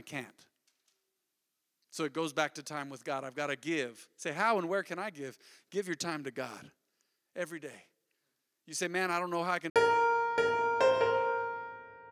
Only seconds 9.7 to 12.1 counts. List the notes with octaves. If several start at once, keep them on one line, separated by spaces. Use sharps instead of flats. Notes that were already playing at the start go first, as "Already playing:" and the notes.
A#4
A#4
C5
A#4